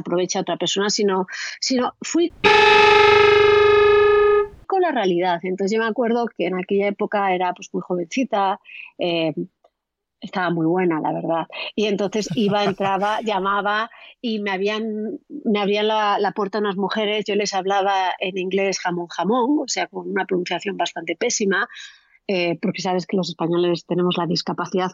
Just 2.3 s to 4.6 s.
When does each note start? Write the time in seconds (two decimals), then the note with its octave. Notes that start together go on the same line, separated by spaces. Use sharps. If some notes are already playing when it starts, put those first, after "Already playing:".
2.45 G#4 A4